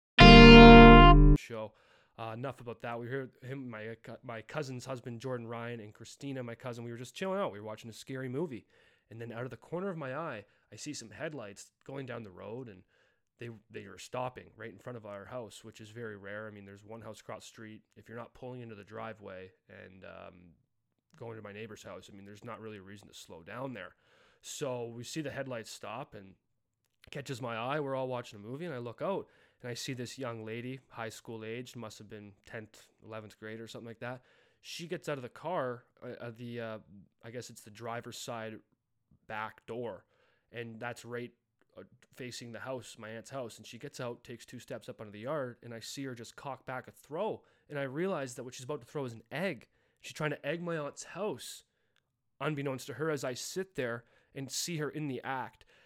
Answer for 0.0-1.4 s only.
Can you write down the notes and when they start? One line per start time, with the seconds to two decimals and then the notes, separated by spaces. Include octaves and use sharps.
0.21 E1 D3 G3 A#3 F4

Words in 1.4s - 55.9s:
show. Uh, enough about that. We heard him, my my cousin's husband, Jordan Ryan, and Christina, my cousin. We were just chilling out. We were watching a scary movie, and then out of the corner of my eye, I see some headlights going down the road, and they they are stopping right in front of our house, which is very rare. I mean, there's one house across the street. If you're not pulling into the driveway and um, going to my neighbor's house, I mean, there's not really a reason to slow down there. So we see the headlights stop, and catches my eye. We're all watching a movie, and I look out and I see this young lady, high school age, must have been 10th, 11th grade or something like that. She gets out of the car, uh, the uh, I guess it's the driver's side back door, and that's right uh, facing the house, my aunt's house. And she gets out, takes two steps up onto the yard, and I see her just cock back a throw, and I realize that what she's about to throw is an egg. She's trying to egg my aunt's house, unbeknownst to her, as I sit there and see her in the act.